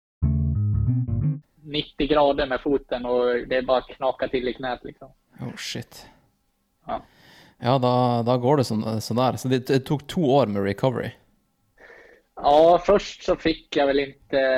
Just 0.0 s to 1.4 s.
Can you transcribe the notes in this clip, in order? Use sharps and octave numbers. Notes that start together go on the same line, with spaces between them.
D#2 C#3 A3
G#2
C#2 G#2
B2 B3 C4
G1 A#2
D3 D#3 G#3 C4